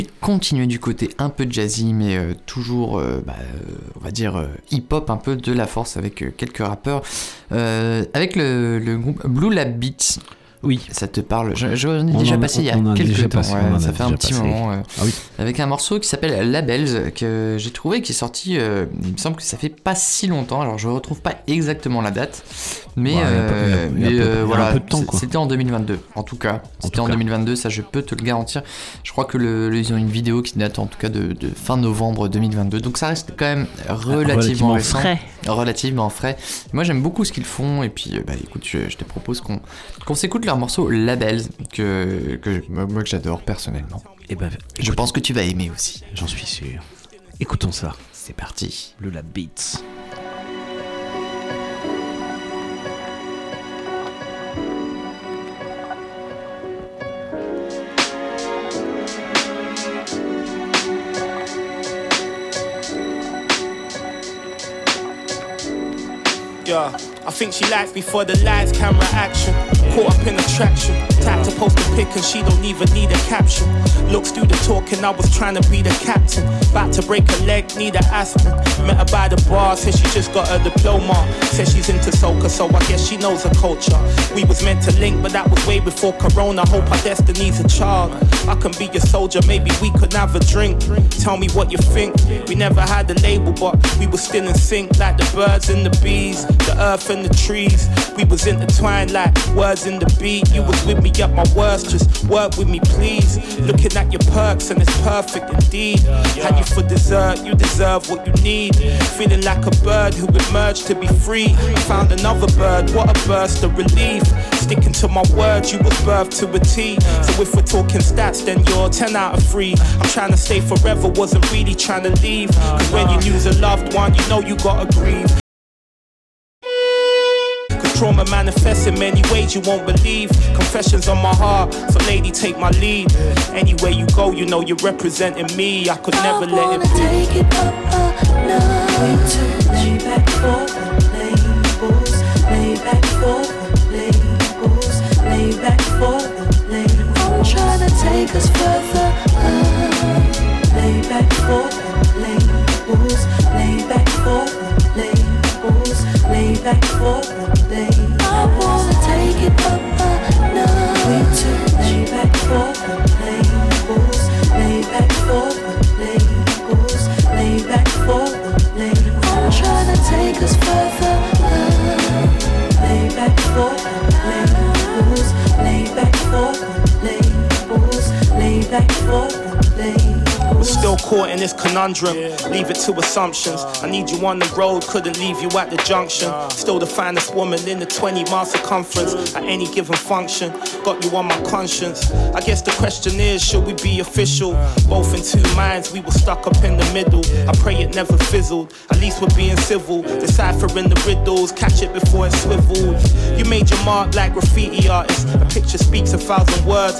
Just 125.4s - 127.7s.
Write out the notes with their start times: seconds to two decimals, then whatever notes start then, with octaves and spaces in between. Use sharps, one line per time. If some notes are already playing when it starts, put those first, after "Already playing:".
126.65 B4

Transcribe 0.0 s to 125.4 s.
vais continuer du côté un peu jazzy, mais euh, toujours, euh, bah, on va dire, hip-hop, un peu de la force avec quelques rappeurs. Avec le, le groupe Blue Lab Beats. Oui. Ça te parle Je, je On déjà en a- passé il y a quelques temps. passé, ouais, on en a ça fait un petit passé. moment. euh, Ah oui. Avec un morceau qui s'appelle Labels, que j'ai trouvé qui est sorti, euh, il me semble que ça fait pas si longtemps, alors je retrouve pas exactement la date, mais, Ouais, euh, mais, euh, voilà, c'était en 2022, en tout cas. C'était en, tout cas. 2022, ça je peux te le garantir. Je crois que le, le- ils ont une vidéo qui date en tout cas de, de fin novembre 2022, donc ça reste quand même relativement, relativement récent. frais. Relativement frais. Moi j'aime beaucoup ce qu'ils font, et puis bah écoute, je, je te propose qu'on qu'on s'écoute leur morceau Labels, que, que moi moi, que j'adore personnellement. Et ben, Je pense que tu vas aimer aussi. J'en suis sûr. Écoutons ça. C'est parti. Le Lab Beats. Yeah, I think she likes me for the lights, camera action. Caught up in attraction. Type to post a pic and she don't even need a caption. Looks through the talking, I was trying to be the captain. About to break a leg, need a aspirin. Met her by the bar, said she just got her diploma. Said she's into soca, so I guess she knows her culture. We was meant to link, but that was way before Corona. Hope our destiny's a child. I can be your soldier, maybe we could have a drink. Tell me what you think. We never had a label, but we were still in sync, like the birds and the bees, the earth and the trees. We was intertwined like words in the beat. You was with me at my worst, just work with me, please. Looking at your perks, and it's perfect indeed. Had you for dessert, you deserve what you need. Feeling like a bird who emerged to be free. Found another bird, what a burst of relief. Sticking to my words, you was birthed to a T. So if we're talking stats, then you're 10 out of 3. I'm trying to stay forever, wasn't really trying to leave. Cause when you lose a loved one, you know you gotta grieve.